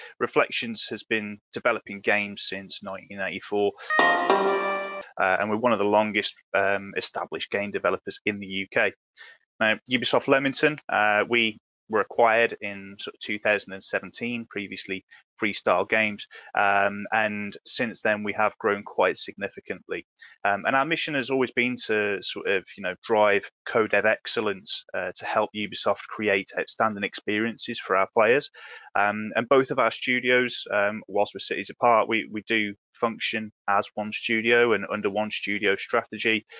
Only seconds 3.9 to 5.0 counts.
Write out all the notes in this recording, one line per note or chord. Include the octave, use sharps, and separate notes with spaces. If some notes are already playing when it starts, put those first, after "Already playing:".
Already playing: D#5
F3
G3
D5